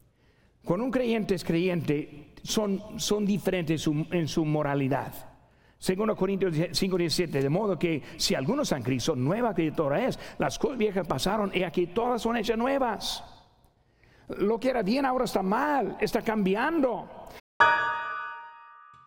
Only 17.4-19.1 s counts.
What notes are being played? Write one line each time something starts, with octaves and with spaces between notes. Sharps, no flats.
A#5 D6 D#6 F#6 G#6